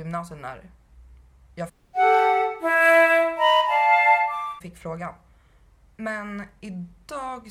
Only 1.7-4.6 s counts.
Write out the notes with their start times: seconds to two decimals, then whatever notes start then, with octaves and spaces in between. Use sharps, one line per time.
1.96 G4 A4 F#5
2.60 E4
3.38 D#5 A#5 B5
3.68 D5 F5 A5
4.28 D6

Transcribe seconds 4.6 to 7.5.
fick frågan. Men idag